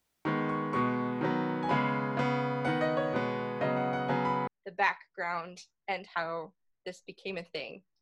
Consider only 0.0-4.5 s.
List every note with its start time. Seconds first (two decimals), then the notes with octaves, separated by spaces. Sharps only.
0.25 D#3 G#3 B3 C#6
0.49 C#6
0.73 B2 G#3 B3 C#6
1.21 D#3 F#3 B3
1.63 G#5
1.69 C#3 G#3 B3 B5
2.17 C#3 B3
2.65 D#3 B3 F#5
2.81 D#5
2.97 C#5
3.13 B2 G#3 B3
3.61 C#3 F#3 B3 D#5
3.76 F#5
3.93 F#5
4.08 C#3 F#3 B3 G#5
4.25 B5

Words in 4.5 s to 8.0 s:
the background and how this became a thing